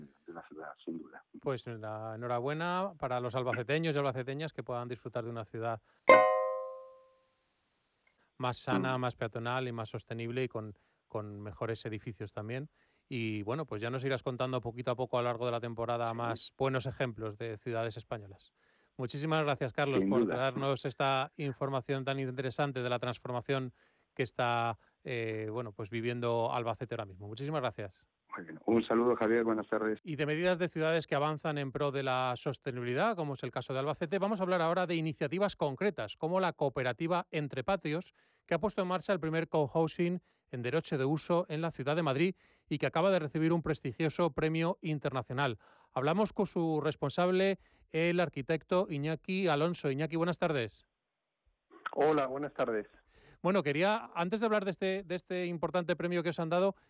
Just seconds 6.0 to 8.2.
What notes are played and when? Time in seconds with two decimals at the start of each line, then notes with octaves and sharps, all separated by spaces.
6.09 C5 D#5 F#5